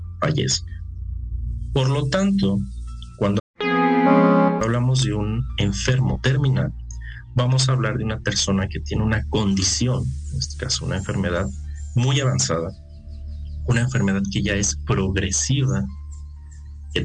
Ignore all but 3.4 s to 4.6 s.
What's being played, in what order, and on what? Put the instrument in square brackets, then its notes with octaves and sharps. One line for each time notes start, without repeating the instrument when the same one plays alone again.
[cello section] F3 B3 C4 [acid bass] G#4
[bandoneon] G#3 C#4